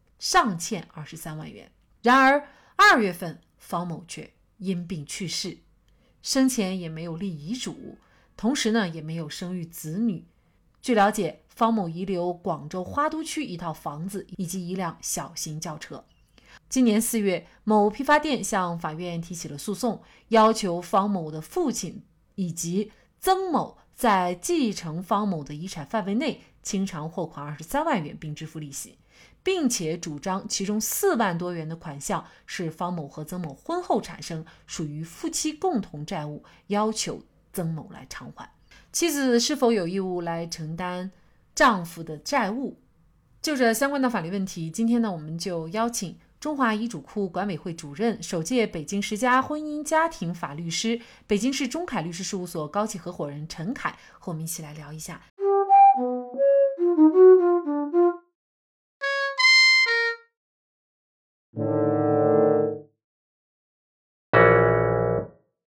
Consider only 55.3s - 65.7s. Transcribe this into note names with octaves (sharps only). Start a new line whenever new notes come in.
G4
G5
B3
C#5
F4
D#4
F#4
F4
D4
F4
C#5
C6
A#4
A2 D3 D#3
A#1 E3 C#4 F#4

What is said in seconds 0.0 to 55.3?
尚欠二十三万元。然而二月份，方某却因病去世，生前也没有立遗嘱，同时呢也没有生育子女。据了解，方某遗留广州花都区一套房子以及一辆小型轿车。今年四月，某批发店向法院提起了诉讼，要求方某的父亲以及曾某在继承方某的遗产范围内。清偿货款二十三万元，并支付利息，并且主张其中四万多元的款项是方某和曾某婚后产生，属于夫妻共同债务，要求曾某来偿还。妻子是否有义务来承担丈夫的债务？就这相关的法律问题，今天呢，我们就邀请中华遗嘱库管委会主任、首届北京十佳婚姻家庭法律师、北京市中凯律师事务所高级合伙人陈凯和我们一起来聊一下。